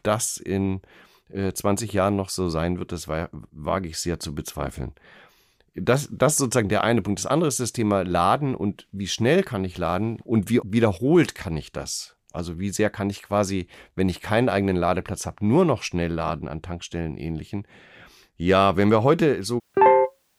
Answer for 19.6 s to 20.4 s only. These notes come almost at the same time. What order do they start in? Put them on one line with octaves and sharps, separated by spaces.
G4 A5 C5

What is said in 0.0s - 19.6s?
das in äh, 20 Jahren noch so sein wird, das wage ich sehr zu bezweifeln das, das ist sozusagen der eine Punkt. Das andere ist das Thema Laden und wie schnell kann ich laden und wie wiederholt kann ich das? Also wie sehr kann ich quasi, wenn ich keinen eigenen Ladeplatz habe, nur noch schnell laden an Tankstellen ähnlichen. Ja, wenn wir heute so